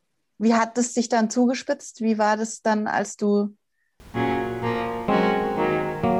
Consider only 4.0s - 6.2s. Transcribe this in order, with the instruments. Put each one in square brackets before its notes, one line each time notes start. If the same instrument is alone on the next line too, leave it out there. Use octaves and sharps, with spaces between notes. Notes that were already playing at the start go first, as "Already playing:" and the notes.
[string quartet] A#2 F#3 C#4 G#4
A#2 F3 A#3
[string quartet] F#3 C#4 F#4 A#4 [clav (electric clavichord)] G#3 C4
[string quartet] D#3 F#3 A#3
[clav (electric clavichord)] F#3 A#3